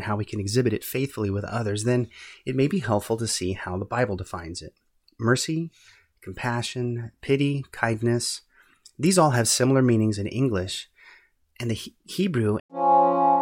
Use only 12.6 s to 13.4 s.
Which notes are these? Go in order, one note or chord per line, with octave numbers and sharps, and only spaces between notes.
F3 C#4